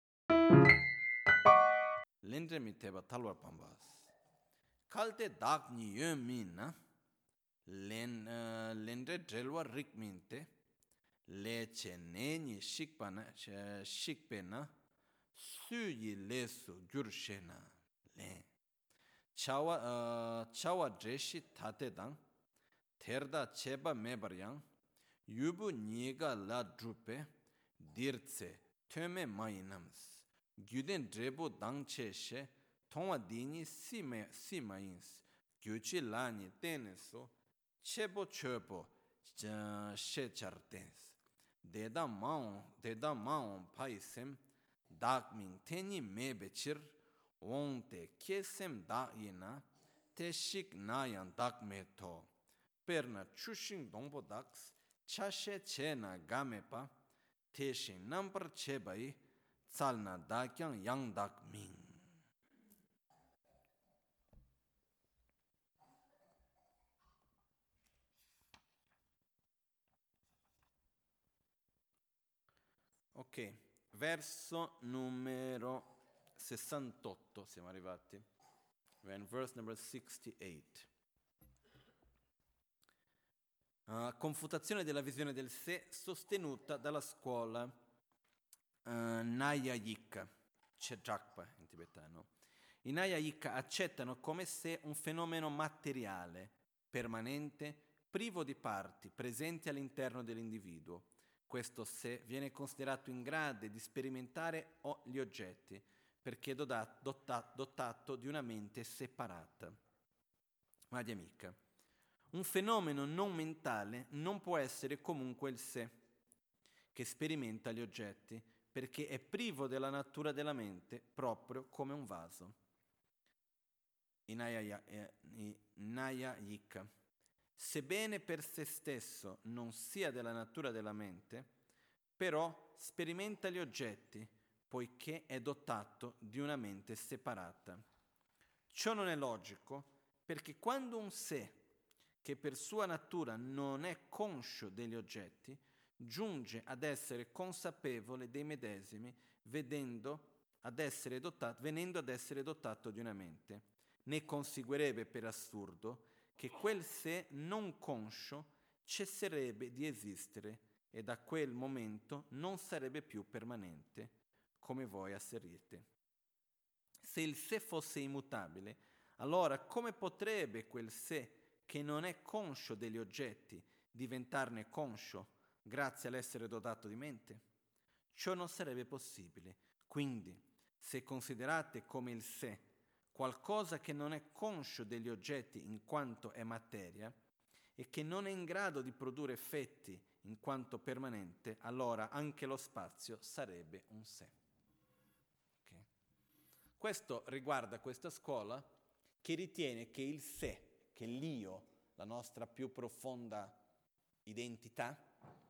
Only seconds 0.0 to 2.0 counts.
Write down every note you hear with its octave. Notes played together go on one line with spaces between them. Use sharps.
E4
C#3 F3
B6 C7
F#6 B6
D#5 F#5 C#6 D6